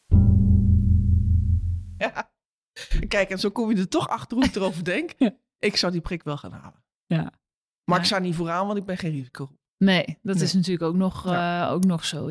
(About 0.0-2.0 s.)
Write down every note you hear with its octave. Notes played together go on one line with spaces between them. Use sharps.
E1 F2 A2 G3